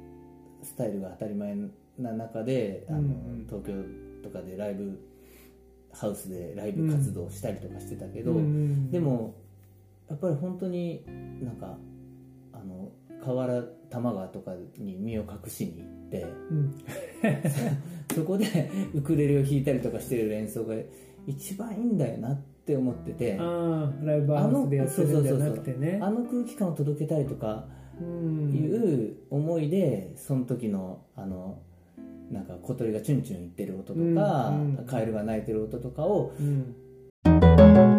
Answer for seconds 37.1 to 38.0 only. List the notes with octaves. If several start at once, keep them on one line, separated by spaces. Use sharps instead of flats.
E2 D#4
E2 B4
G#3 C#5
B2 C#5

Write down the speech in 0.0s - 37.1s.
スタイルが当たり前な中であの、うんうん。東京とかでライブハウスでライブ活動したりとかしてたけど、うんでもやっぱり本当になんかあの河原玉川とかに身を隠しに行ってうん。そこでウクレレを弾いたりとかしてる演奏が一番いいんだよなって思っててああライブハウスでやってるんじゃなくてね。あの空気感を届けたいとかうんいう思いでその時のあのなんか小鳥がチュンチュン言ってる音とか、うんうん。カエルが鳴いてる音とかをうん。